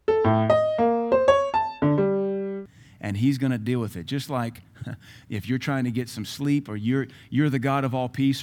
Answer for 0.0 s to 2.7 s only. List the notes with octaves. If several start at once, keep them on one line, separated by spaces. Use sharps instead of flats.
A4
A2
D#5
A#3
C5
C#5
A5
D3
G3